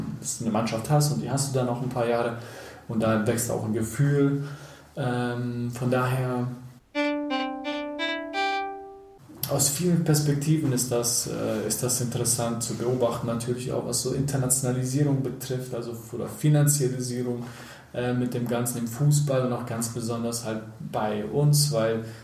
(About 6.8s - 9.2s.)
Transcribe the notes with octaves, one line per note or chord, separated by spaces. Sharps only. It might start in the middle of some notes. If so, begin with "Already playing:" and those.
D4
C4
D4
E4
G4